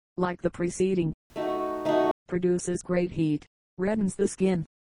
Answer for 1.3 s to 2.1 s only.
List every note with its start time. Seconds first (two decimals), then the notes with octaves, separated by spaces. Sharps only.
1.36 A3 D#4 F#4
1.85 A3 D#4 F#4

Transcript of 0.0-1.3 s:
like the preceding,